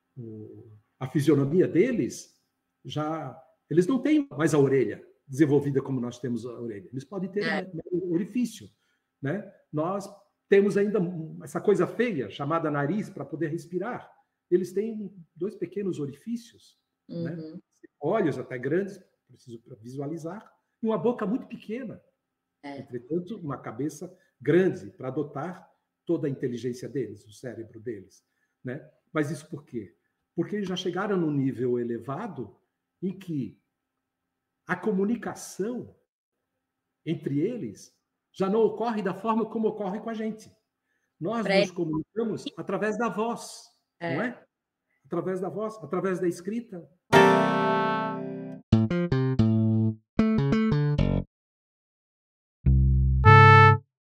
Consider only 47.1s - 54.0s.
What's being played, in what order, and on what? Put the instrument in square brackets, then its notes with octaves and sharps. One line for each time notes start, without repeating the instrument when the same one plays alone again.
[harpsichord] C3 E3 G3 [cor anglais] A3 [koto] A#3 A4
[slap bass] A2
F3
C3
A2
A3
C#3
A3
D3
F#1
[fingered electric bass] C2
[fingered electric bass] G#2 C#3 [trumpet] A4